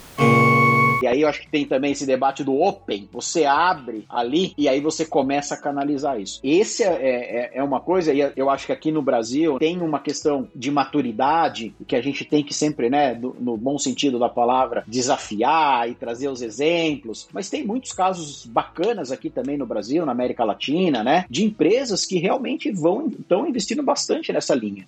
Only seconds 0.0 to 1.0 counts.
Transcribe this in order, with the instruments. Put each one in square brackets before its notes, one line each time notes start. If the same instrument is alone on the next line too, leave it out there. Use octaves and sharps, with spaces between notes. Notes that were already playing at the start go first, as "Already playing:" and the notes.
[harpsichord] C#2 A#2 [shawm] C#6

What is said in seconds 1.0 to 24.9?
E aí eu acho que tem também esse debate do open. Você abre ali e aí você começa a canalizar isso. Esse é, é, é uma coisa, e eu acho que aqui no Brasil tem uma questão de maturidade que a gente tem que sempre, né, no, no bom sentido da palavra, desafiar e trazer os exemplos. Mas tem muitos casos bacanas aqui também no Brasil, na América Latina, né, de empresas que realmente vão estão investindo bastante nessa linha.